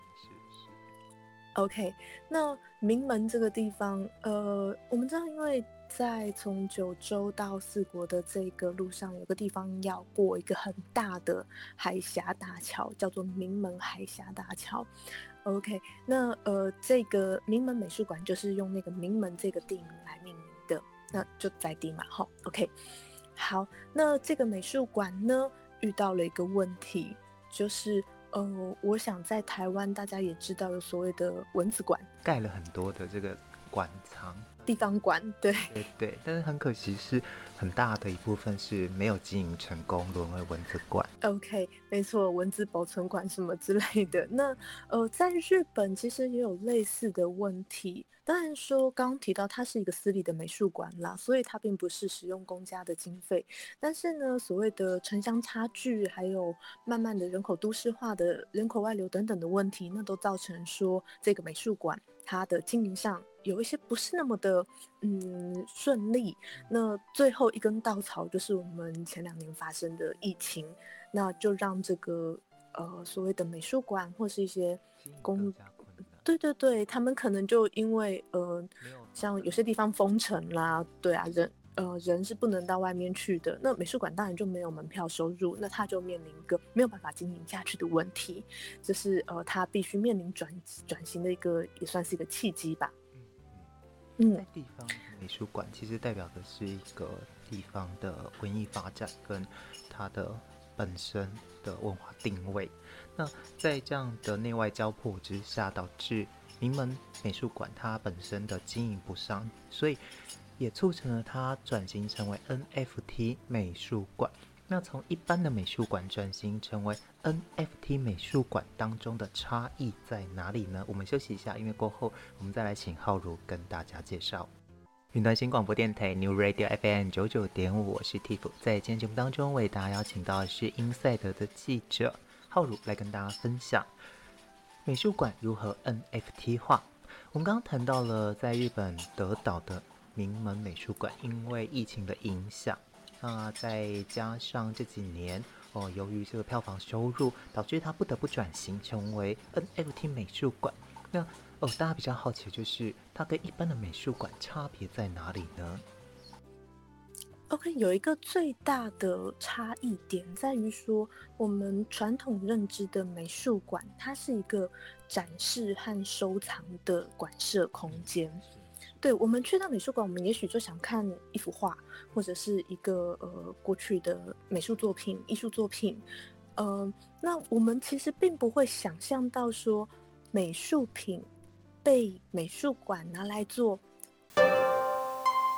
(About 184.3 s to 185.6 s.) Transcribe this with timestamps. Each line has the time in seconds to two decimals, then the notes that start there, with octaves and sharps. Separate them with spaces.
184.37 C4 A#4 C5 D5
185.26 C6